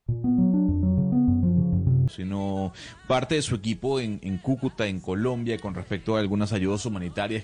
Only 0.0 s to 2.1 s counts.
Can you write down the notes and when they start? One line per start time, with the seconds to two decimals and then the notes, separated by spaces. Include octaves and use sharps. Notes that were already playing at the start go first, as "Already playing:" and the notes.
0.08 A#2
0.24 B3
0.38 F#3
0.54 D4
0.68 F2
0.83 F#3
0.97 C#3
1.12 B3
1.28 F#2
1.43 F3
1.57 C#3
1.72 F#2
1.87 C3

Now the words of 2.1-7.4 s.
sino parte de su equipo en, en, Cúcuta, en Colombia, con respecto a algunas ayudas humanitarias